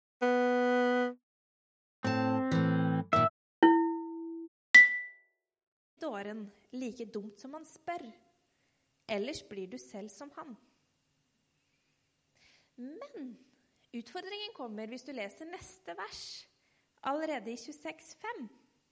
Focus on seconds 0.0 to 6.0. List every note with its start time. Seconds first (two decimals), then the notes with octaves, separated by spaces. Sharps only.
0.22 B3
2.04 A2 C4 A5
2.51 A2 E3
3.13 A#2 D#3 E5
3.63 E4
4.75 B6